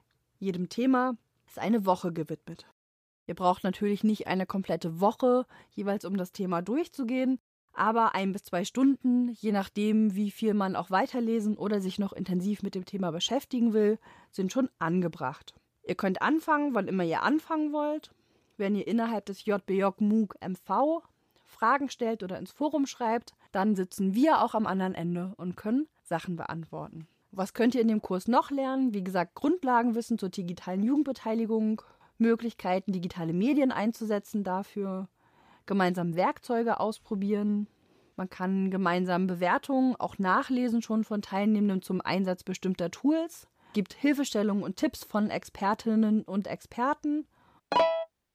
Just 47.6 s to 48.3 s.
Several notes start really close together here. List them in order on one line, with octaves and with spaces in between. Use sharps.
G#5 B5 E5